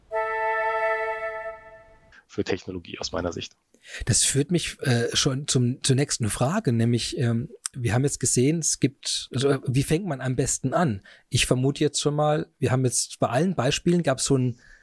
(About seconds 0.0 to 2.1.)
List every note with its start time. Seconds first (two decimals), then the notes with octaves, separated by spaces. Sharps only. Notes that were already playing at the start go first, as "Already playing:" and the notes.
0.11 A4 E5